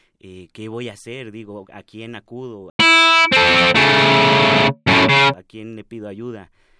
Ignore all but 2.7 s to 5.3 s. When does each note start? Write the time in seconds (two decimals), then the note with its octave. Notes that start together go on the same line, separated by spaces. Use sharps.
2.80 E4
3.32 C4 A4
3.75 C#3 A3
4.87 F#2 A2
5.09 C#3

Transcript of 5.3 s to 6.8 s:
¿A quién le pido ayuda?